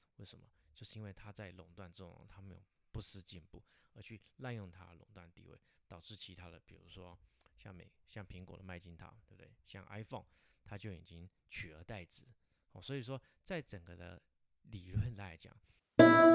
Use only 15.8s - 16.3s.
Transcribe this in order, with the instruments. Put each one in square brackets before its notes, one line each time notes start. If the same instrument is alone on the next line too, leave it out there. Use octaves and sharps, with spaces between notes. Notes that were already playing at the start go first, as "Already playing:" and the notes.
[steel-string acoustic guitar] E4